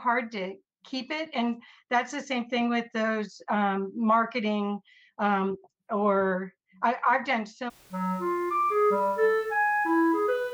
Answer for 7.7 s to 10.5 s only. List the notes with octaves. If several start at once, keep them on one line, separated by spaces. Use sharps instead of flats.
F#3
F4
D6
G#4
G3
A4
G#5
E4
G#4
B4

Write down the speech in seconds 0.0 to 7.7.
hard to keep it. And that's the same thing with those um, marketing um, or I, have done so